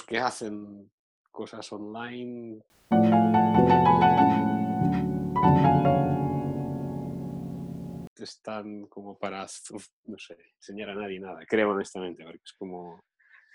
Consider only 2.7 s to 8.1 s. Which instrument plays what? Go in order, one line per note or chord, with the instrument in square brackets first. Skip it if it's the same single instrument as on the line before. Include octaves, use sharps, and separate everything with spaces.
[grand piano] A2 F3 A3 [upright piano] D5 F#5
[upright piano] F5 G#5
F#5 A5
[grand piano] F1 F2 F3 B3 F#4 [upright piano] F#5 A5
[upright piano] F#5 A5
G#5 B5
F#5 A5
[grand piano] A2 F3 G#3 C#4 [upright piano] F#5 A5
[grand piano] D2 D3 F#3 C#4
[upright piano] B5
[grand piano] F#1 F2 D3 F#3 [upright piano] F#5 A5
[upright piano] F5 G#5
C#5 F5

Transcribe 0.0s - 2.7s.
que hacen cosas online